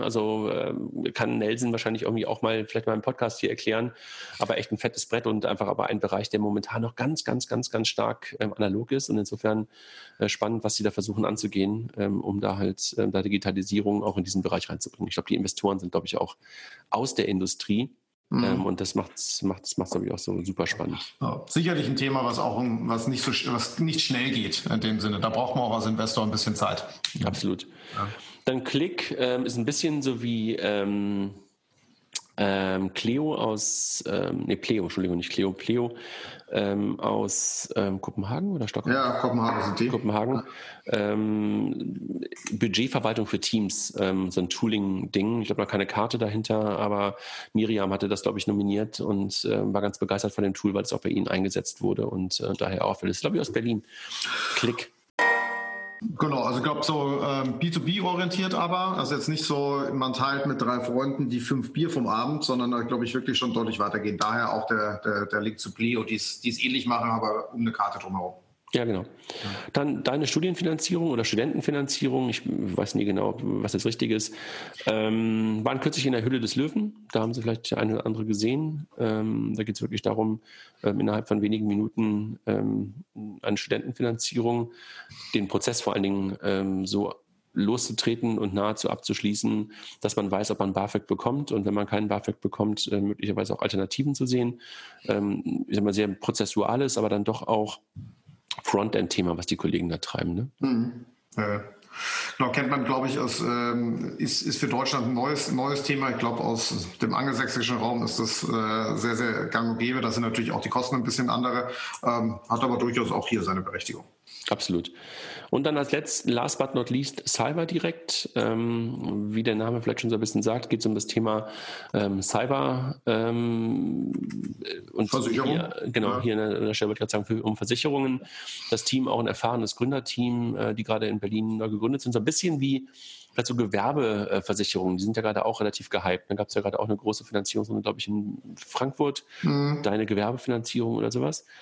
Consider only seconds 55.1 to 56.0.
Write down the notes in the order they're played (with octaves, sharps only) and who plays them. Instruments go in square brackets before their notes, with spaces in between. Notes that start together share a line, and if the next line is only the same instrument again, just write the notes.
[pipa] G3 A#3 [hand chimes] A#6